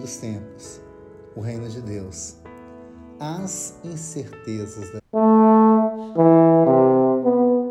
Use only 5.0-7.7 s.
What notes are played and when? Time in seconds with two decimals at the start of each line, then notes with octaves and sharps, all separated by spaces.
5.15 A3
6.17 E3
6.67 C3
7.24 B3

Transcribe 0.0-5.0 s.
dos tempos, o reino de Deus, as incertezas da